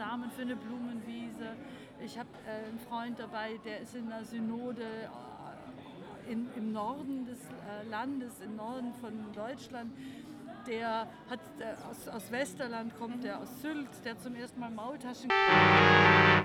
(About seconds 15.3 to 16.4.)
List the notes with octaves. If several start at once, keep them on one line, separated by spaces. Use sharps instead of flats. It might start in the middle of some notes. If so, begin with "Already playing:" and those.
Already playing: G4 A4
G2 D#3 F#3
G#4 A#4
G4 A4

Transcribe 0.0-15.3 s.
Samen für eine Blumenwiese. Ich habe äh, einen Freund dabei, der ist in einer Synode äh, in, im Norden des äh, Landes, im Norden von Deutschland. Der hat äh, aus, aus Westerland kommt, der aus Sylt, der zum ersten Mal Maultaschen